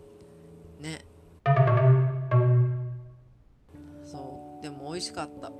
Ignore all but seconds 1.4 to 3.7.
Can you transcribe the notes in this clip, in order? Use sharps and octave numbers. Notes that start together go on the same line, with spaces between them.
C#3
C3
B2
C3
B2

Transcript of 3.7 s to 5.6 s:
そう。でも美味しかった。